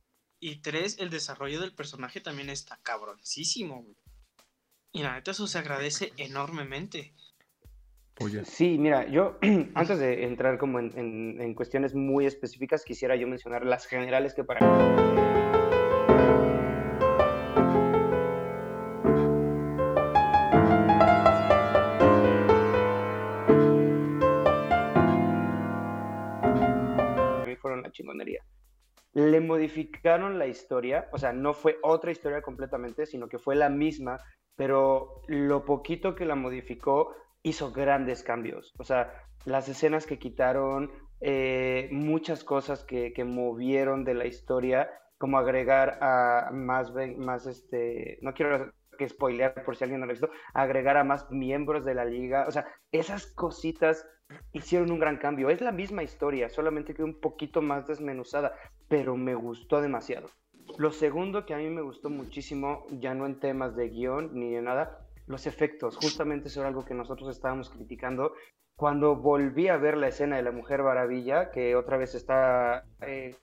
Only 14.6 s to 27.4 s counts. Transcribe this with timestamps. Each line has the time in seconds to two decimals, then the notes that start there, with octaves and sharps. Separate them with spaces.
14.61 A2 F3 G#3 C4 C5
14.80 B4
14.98 A4
15.16 G#4
15.35 G#4
15.54 A4
15.72 B4
15.91 C5
16.09 D2 C3 G#3 A4
16.18 B4
16.28 A4
17.01 C5
17.19 D5
17.56 C3 F3 A3 A4
17.75 G#4
17.94 A4
18.12 B4
19.04 D2 D3 A3
19.78 C5
19.97 D5
20.15 G#5
20.33 G#5
20.52 G#2 E3 A3 E4 F5
20.71 F5
20.89 G#5
21.00 E5
21.07 F5
21.26 E5
21.50 D5
21.75 D5
22.00 G#2 G#3 D4 F4 C5
22.24 B4
22.49 A4
22.74 B4
23.48 D3 A3 E4
24.21 C5
24.46 D5
24.71 F5
24.95 G#2 E3 B3 F4
26.43 C2 B2 G#3 F5
26.62 F5
26.98 D5
27.17 C5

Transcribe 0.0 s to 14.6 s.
Y tres, el desarrollo del personaje también está cabroncísimo, güey. Y la neta, eso se agradece enormemente. Sí, mira, yo antes de entrar como en, cuestiones muy específicas, quisiera yo mencionar las generales que para